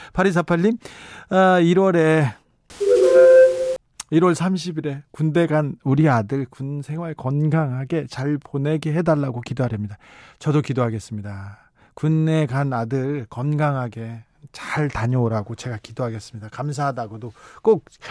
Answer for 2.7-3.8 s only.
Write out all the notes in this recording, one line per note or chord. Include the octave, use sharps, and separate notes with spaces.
G#4
B4
F#4
C5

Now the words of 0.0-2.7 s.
8248님, 아, 1월에